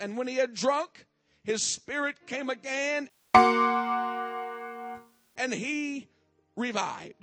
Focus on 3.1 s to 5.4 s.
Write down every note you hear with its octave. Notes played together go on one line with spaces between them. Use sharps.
A#3 F#4 F#5 C6 D6 C#7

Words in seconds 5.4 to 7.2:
and he revived.